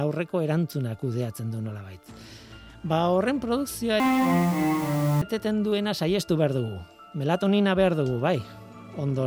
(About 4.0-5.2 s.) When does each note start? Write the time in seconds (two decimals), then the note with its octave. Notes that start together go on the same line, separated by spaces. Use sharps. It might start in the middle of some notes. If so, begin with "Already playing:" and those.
Already playing: C4
4.25 F3
4.54 D#3
4.84 D3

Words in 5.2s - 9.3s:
eteten duena saiestu behar dugu. Melatonina behar dugu, bai, ondo,